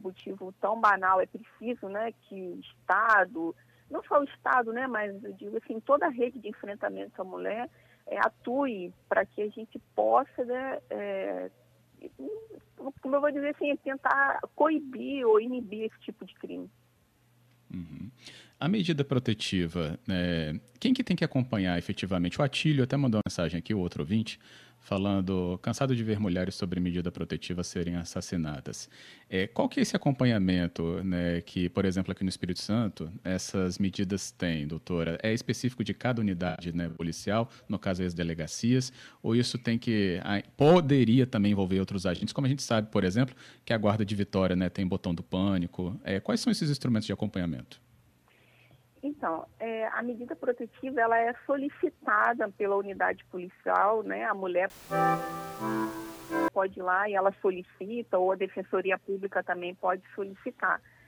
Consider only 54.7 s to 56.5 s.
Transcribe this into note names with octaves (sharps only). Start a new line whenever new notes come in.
E3 C4 G4 D5
C3 A3 E4
D3 G3 E4 C5